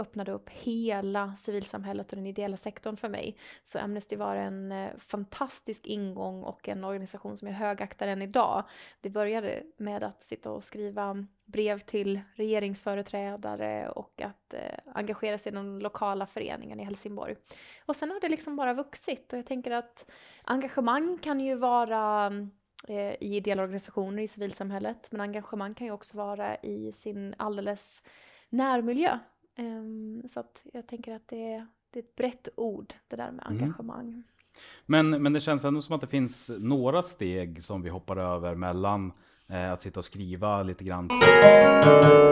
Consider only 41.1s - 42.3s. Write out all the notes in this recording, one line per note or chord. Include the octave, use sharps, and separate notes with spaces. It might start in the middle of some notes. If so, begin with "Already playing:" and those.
Already playing: B3
F#3 G#4 A#4
G#3
C#4
D3
D3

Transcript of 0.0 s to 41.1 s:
öppnade upp hela civilsamhället och den ideella sektorn för mig. Så Amnesty var en eh, fantastisk ingång och en organisation som jag högaktar än idag. Det började med att sitta och skriva brev till regeringsföreträdare och att eh, engagera sig i den lokala föreningen i Helsingborg. Och sen har det liksom bara vuxit och jag tänker att engagemang kan ju vara mm, i ideella organisationer i civilsamhället men engagemang kan ju också vara i sin alldeles närmiljö. Eh, så att jag tänker att det är, det är ett brett ord det där med mm. engagemang. Mm. Men, men det känns ändå som att det finns några steg som vi hoppar över mellan Eh, att sitta och skriva lite grann